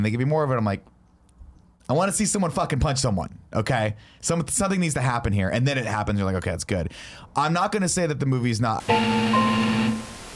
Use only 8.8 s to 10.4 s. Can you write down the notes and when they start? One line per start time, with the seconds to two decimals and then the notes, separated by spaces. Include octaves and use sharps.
8.89 A2 A#3 A#4 F5 A5
9.33 C5 E5 C6